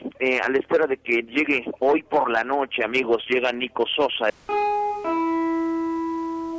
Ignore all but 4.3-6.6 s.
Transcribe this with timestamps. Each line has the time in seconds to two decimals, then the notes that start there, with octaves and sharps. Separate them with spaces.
4.49 G#4
5.04 E4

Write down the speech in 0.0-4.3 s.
eh, a la espera de que llegue hoy por la noche, amigos, llega Nico Sosa,